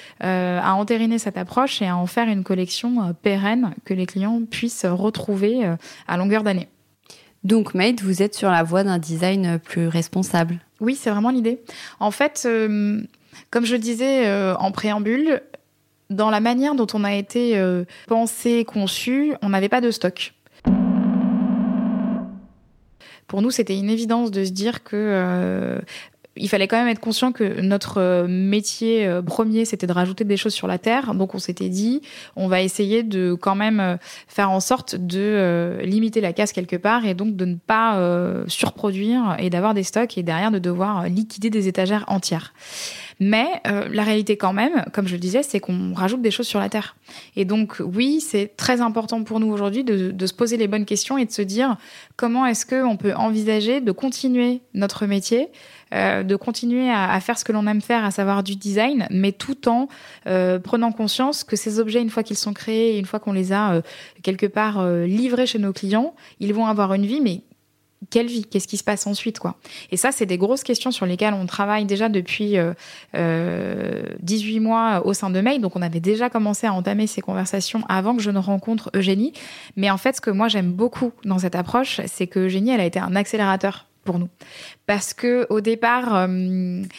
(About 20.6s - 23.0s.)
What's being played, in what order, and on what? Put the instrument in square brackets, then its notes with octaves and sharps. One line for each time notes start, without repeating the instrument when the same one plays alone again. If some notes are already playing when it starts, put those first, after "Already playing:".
[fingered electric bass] F#3 G3 A3 B3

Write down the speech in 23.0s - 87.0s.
Pour nous, c'était une évidence de se dire que il fallait quand même être conscient que notre euh, métier euh, premier, c'était de rajouter des choses sur la terre. Donc on s'était dit, on va essayer de quand même euh, faire en sorte de limiter la casse quelque part et donc de ne pas surproduire et d'avoir des stocks et derrière de devoir liquider des étagères entières. Mais euh, la réalité quand même, comme je le disais, c'est qu'on rajoute des choses sur la Terre. Et donc oui, c'est très important pour nous aujourd'hui de, se poser les bonnes questions et de se dire comment est-ce qu'on peut envisager de continuer notre métier euh, de continuer à, faire ce que l'on aime faire, à savoir du design, mais tout en euh, prenant conscience que ces objets, une fois qu'ils sont créés, une fois qu'on les a quelque part livrés chez nos clients, ils vont avoir une vie, mais quelle vie Qu'est-ce qui se passe ensuite quoi Et ça, c'est des grosses questions sur lesquelles on travaille déjà depuis euh, euh, 18 mois au sein de Mail. Donc, on avait déjà commencé à entamer ces conversations avant que je ne rencontre Eugénie. Mais en fait, ce que moi j'aime beaucoup dans cette approche, c'est que Eugénie, elle a été un accélérateur pour nous. Parce que au départ, euh,